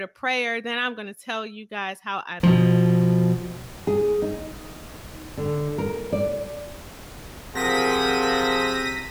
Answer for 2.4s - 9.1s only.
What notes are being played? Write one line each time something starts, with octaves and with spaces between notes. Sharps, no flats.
B2 F3
G#4
D#4
D3
A#4
D5
C3 F3 G#4 A#4 F#5 A#6 B6 D#7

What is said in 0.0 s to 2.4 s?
of prayer. Then I'm going to tell you guys how I